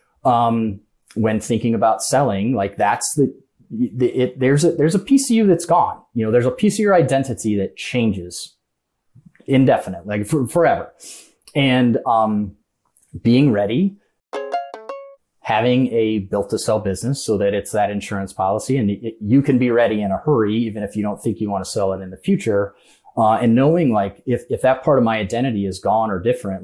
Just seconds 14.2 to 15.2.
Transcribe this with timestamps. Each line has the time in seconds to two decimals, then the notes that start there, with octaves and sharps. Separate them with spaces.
14.33 C4 G#4 C#5
14.52 C#5 F5
14.74 A3
14.89 C#5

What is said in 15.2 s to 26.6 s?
having a built to sell business so that it's that insurance policy and it, you can be ready in a hurry, even if you don't think you want to sell it in the future. Uh, and knowing like if, if that part of my identity is gone or different,